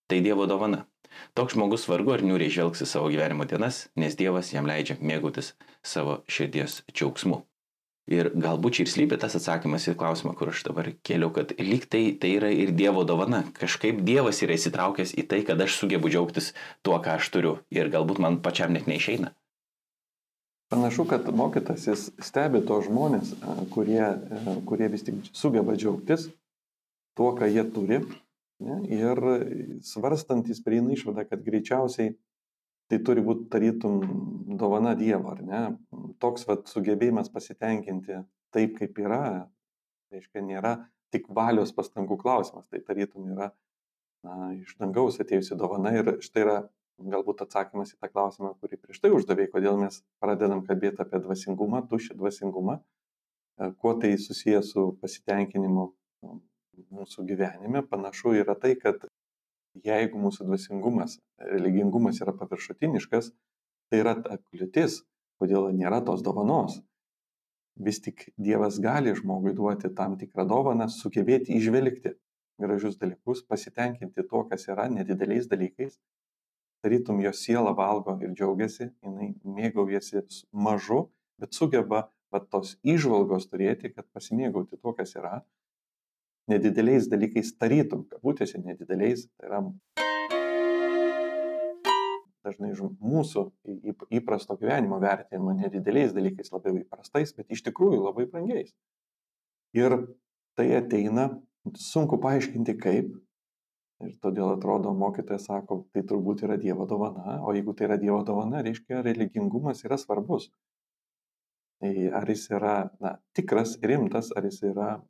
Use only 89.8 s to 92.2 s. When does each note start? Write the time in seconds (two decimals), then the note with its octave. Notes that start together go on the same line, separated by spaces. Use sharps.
89.97 D#4 C5
90.30 C#4 F4 D#5
91.85 G4 A#5 B5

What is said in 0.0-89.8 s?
Tai Dievo dovana. Toks žmogus vargu ar niūriai žvelgsi savo gyvenimo dienas, nes Dievas jam leidžia mėgautis savo širdies džiaugsmu. Ir galbūt čia ir slypi tas atsakymas į klausimą, kur aš dabar kėliau, kad lyg tai tai yra ir Dievo dovana. Kažkaip Dievas yra įsitraukęs į tai, kad aš sugebu džiaugtis tuo, ką aš turiu. Ir galbūt man pačiam net neišeina. Panašu, kad mokytas jis stebi tos žmonės, kurie, kurie vis tik sugeba džiaugtis tuo, ką jie turi. Ne, ir svarstant jis prieina išvadą, kad greičiausiai tai turi būti tarytum dovana Dievo, ar ne? Toks vat, sugebėjimas pasitenkinti taip, kaip yra, reiškia, nėra tik valios pastangų klausimas, tai tarytum yra na, iš dangaus atėjusi dovana ir štai yra galbūt atsakymas į tą klausimą, kurį prieš tai uždavėjai, kodėl mes pradedam kalbėti apie dvasingumą, tušį dvasingumą, e, kuo tai susijęs su pasitenkinimu nu, mūsų gyvenime, panašu yra tai, kad jeigu mūsų dvasingumas, religingumas yra paviršutiniškas, tai yra ta kliūtis, kodėl nėra tos dovanos. Vis tik Dievas gali žmogui duoti tam tikrą dovaną, sugebėti išvelgti gražius dalykus, pasitenkinti tuo, kas yra, nedideliais dalykais tarytum jo siela valgo ir džiaugiasi, jinai mėgaujasi mažu, bet sugeba va, tos išvalgos turėti, kad pasimėgauti tuo, kas yra, nedideliais dalykais tarytum, kabutėse nedideliais, tai yra